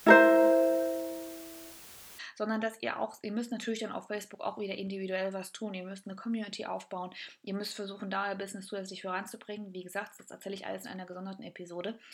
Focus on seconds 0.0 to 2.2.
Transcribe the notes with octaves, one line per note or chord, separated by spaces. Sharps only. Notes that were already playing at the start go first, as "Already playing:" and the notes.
E4 A#4 C5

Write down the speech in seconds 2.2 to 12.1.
sondern dass ihr auch, ihr müsst natürlich dann auf Facebook auch wieder individuell was tun. Ihr müsst eine Community aufbauen. Ihr müsst versuchen, da euer Business zusätzlich voranzubringen. Wie gesagt, das erzähle ich alles in einer gesonderten Episode.